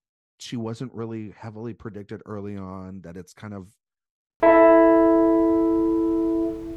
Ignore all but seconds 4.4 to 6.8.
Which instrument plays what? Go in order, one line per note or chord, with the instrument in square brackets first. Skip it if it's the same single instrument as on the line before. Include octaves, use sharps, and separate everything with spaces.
[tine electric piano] E4 A4 E5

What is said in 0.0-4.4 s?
she wasn't really heavily predicted early on, that it's kind of